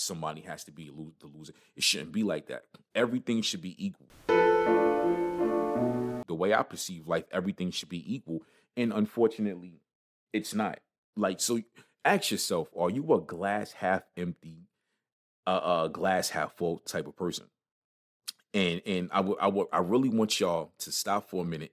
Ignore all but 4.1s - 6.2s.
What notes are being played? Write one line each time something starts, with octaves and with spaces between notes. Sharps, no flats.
F3 A4 B4
A3 D4 F4
F3
A3 D4 F4
B2